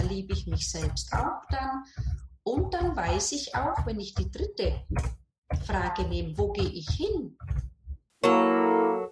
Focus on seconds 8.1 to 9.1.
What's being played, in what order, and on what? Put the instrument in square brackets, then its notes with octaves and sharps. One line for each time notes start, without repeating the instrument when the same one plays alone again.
[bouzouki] F#3 A4 [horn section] A#3 [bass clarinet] E4 [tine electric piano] F#4 A#4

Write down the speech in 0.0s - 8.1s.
liebe ich mich selbst auch dann. Und dann weiß ich auch, wenn ich die dritte Frage nehme, wo gehe ich hin?